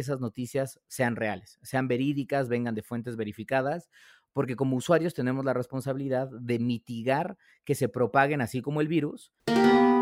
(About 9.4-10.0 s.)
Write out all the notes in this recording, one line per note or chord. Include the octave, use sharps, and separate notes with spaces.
A#3
G4
B3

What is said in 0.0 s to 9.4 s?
esas noticias sean reales, sean verídicas, vengan de fuentes verificadas, porque como usuarios tenemos la responsabilidad de mitigar que se propaguen así como el virus